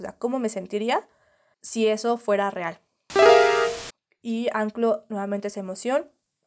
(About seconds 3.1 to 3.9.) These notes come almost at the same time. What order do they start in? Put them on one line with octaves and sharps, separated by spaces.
G4 E5 G#4 A#4 F5